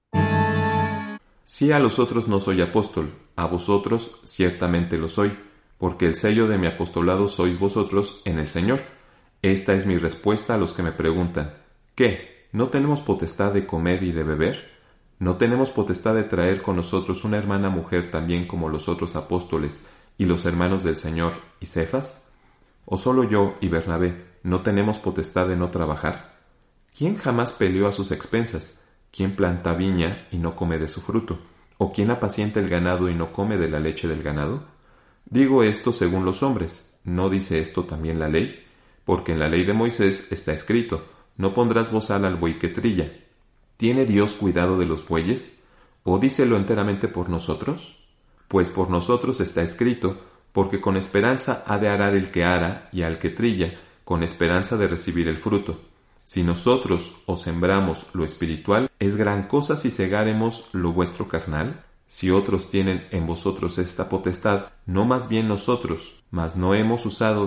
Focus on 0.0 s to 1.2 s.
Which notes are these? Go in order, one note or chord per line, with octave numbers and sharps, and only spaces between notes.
G2 D#3 G#3 A3 C#4 A5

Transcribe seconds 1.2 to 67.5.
Si a los otros no soy apóstol, a vosotros ciertamente lo soy, porque el sello de mi apostolado sois vosotros en el Señor. Esta es mi respuesta a los que me preguntan, ¿qué? ¿No tenemos potestad de comer y de beber? ¿No tenemos potestad de traer con nosotros una hermana mujer también como los otros apóstoles y los hermanos del Señor y Cefas? ¿O solo yo y Bernabé no tenemos potestad de no trabajar? ¿Quién jamás peleó a sus expensas? ¿Quién planta viña y no come de su fruto? ¿O quién apacienta el ganado y no come de la leche del ganado? Digo esto según los hombres. ¿No dice esto también la ley? porque en la ley de Moisés está escrito, no pondrás bozal al buey que trilla. ¿Tiene Dios cuidado de los bueyes? ¿O dícelo enteramente por nosotros? Pues por nosotros está escrito, porque con esperanza ha de arar el que ara y al que trilla, con esperanza de recibir el fruto. Si nosotros os sembramos lo espiritual, ¿es gran cosa si cegáremos lo vuestro carnal? Si otros tienen en vosotros esta potestad, no más bien nosotros, mas no hemos usado